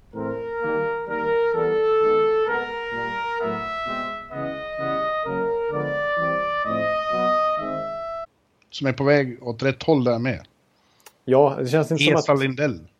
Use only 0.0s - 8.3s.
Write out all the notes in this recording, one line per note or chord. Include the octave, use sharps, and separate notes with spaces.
A2 E3 A3 C4 A#4
D#3 G3 A#3
D#3 G3 A#3 A#4
E3 G3 B3 A4
D#3 G#3 B3
B2 G#3 B3 A#4
A#2 G3 A#3
A2 F#3 B3 E5
B2 G#3 C4
C#3 E3 G#3 B3 D#5
C#3 E3 G3 B3
C#3 F#3 A#3 A#4
D3 F3 G#3 B3 D5
E3 G3 C4
A2 F3 A3 C4 D#5
B2 F#3 B3
D#3 G#3 C4 E5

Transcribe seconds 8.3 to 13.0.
som är på väg åt rätt håll där med. Ja, det känns inte Esa som att... Lindell.